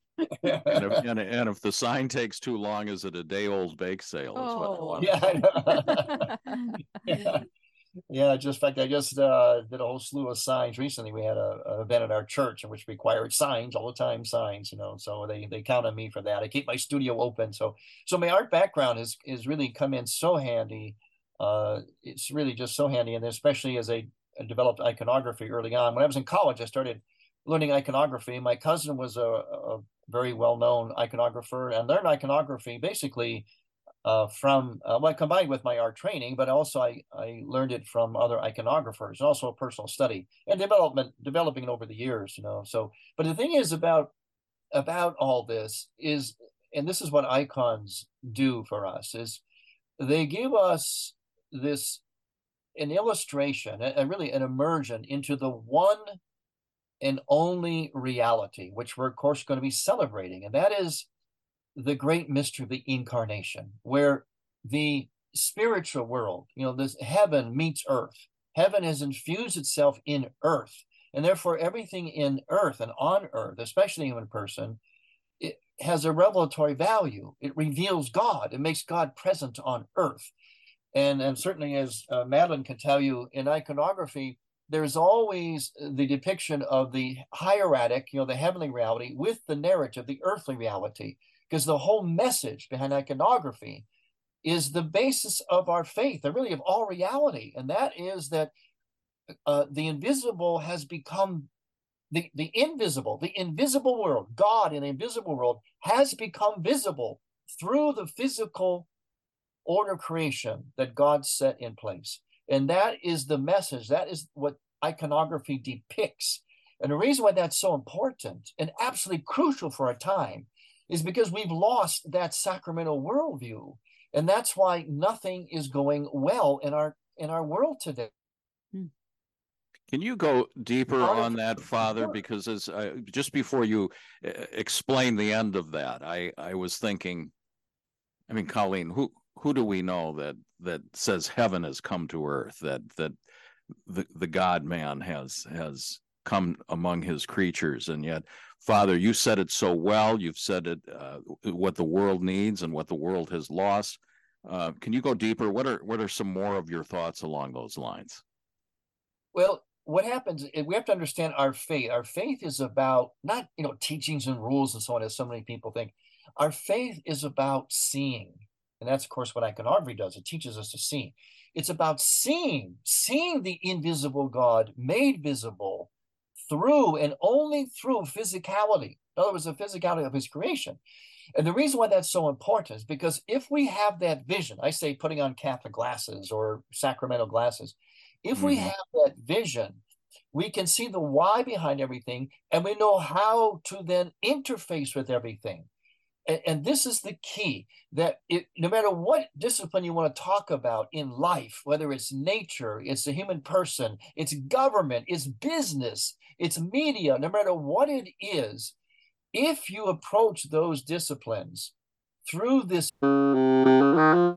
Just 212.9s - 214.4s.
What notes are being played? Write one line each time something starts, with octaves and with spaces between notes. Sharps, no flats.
C#3
C3
C3
C#3
F3
D#3
F3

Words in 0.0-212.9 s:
and, if, and, and, if, the sign takes too long, is it a day old bake sale? Oh. yeah, yeah. Yeah, just fact, I just uh, did a whole slew of signs recently. We had a, an event at our church in which required signs all the time, signs, you know. So they they count on me for that. I keep my studio open, so so my art background has is really come in so handy. Uh, it's really just so handy, and especially as I developed iconography early on. When I was in college, I started learning iconography. My cousin was a, a very well known iconographer, and learned iconography basically uh, from uh, well combined with my art training, but also I, I learned it from other iconographers, and also a personal study and development developing it over the years. You know, so but the thing is about about all this is, and this is what icons do for us is they give us this an illustration, a, a really an immersion into the one and only reality, which we're of course going to be celebrating, and that is the great mystery of the incarnation, where the spiritual world, you know, this heaven meets earth. Heaven has infused itself in earth. And therefore, everything in earth and on earth, especially human person, it has a revelatory value. It reveals God. It makes God present on earth. And, and certainly, as uh, Madeline can tell you, in iconography, there's always the depiction of the hieratic, you know, the heavenly reality with the narrative, the earthly reality because the whole message behind iconography is the basis of our faith, and really of all reality, and that is that uh, the invisible has become the, the invisible, the invisible world, God in the invisible world has become visible through the physical order creation that God set in place. And that is the message. That is what iconography depicts. And the reason why that's so important and absolutely crucial for our time is because we've lost that sacramental worldview. And that's why nothing is going well in our in our world today. Hmm. Can you go deeper on that, Father? Because as uh, just before you uh, explain the end of that, I I was thinking, I mean, Colleen, who who do we know that that says heaven has come to earth? That that the the God Man has has come among his creatures. And yet father you said it so well. You've said it uh, what the world needs and what the world has lost. Uh, can you go deeper? What are what are some more of your thoughts along those lines? Well what happens we have to understand our faith. Our faith is about not you know teachings and rules and so on as so many people think. Our faith is about seeing. And that's of course what iconography does. It teaches us to see. It's about seeing seeing the invisible god made visible through and only through physicality. In other words, the physicality of his creation. And the reason why that's so important is because if we have that vision, I say putting on Catholic glasses or sacramental glasses, if mm-hmm. we have that vision, we can see the why behind everything and we know how to then interface with everything. And, and this is the key that it, no matter what discipline you want to talk about in life, whether it's nature, it's the human person, it's government, it's business, it's media, no matter what it is, if you approach those disciplines through this